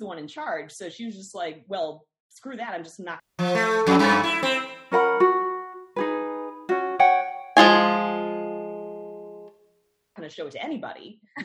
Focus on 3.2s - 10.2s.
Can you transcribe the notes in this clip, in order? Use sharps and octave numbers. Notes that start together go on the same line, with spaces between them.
F3
A3
F2
G2
E4
C4
C#4 A#4 F#5 B5
F#4
D#4 G#4 B4
C#4 F#4
C#5 F#5 G5
F3 G#3 F4 G#5